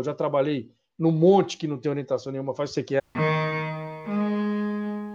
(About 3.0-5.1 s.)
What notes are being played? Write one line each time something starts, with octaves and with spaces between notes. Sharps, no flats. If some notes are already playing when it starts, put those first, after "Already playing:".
D#3
G#3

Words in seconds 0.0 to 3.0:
Eu já trabalhei no monte que não tem orientação nenhuma, faz o que você quer